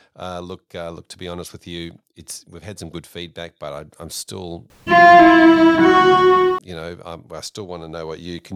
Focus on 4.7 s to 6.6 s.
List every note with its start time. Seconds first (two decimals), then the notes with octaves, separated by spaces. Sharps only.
4.89 F4
5.19 E4
5.81 F#4